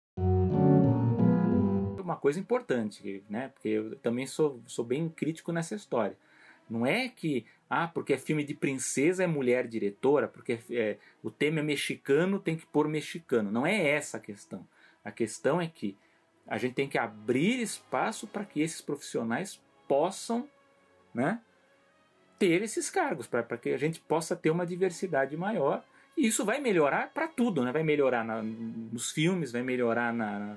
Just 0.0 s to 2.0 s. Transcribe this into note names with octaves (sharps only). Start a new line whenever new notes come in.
F#2
D3 F#3 A3 C#4
A#2
F3 G#3 B3
G2